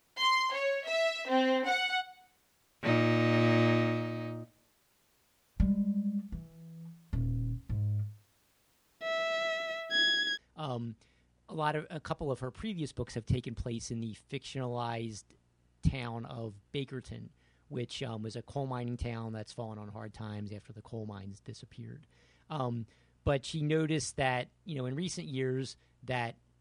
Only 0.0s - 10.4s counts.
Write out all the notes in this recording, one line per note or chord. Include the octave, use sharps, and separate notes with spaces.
C6
C#5
E5
C4
F#5
A#2 D#4
G3 G#3
E3
D#1
G#2
E5
G#6